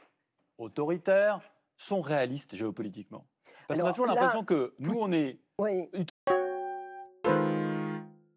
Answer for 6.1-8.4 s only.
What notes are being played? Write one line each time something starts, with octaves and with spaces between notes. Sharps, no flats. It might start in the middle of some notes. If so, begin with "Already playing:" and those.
F#4 C#5 G5
D#3 G#3 F4 A4 B4 C5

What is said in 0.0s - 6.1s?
autoritaires sont réalistes géopolitiquement Parce qu'on a toujours l'impression que nous, on est Oui,